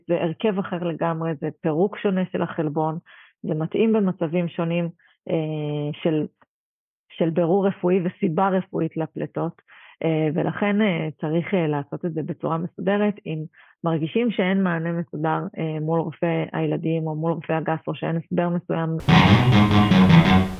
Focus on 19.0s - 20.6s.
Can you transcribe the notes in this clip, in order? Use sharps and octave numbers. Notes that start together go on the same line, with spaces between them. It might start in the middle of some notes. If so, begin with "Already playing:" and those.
E2
F#2
G#2
B2
G#2
G#2
F#2
E2
F#2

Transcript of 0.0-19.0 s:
זה הרכב אחר לגמרי, זה פירוק שונה של החלבון, זה מתאים במצבים שונים אה, של, של בירור רפואי וסיבה רפואית לפליטות, אה, ולכן אה, צריך אה, לעשות את זה בצורה מסודרת. אם מרגישים שאין מענה מסודר מול רופא הילדים או מול רופא הגסטרו, שאין הסבר מסוים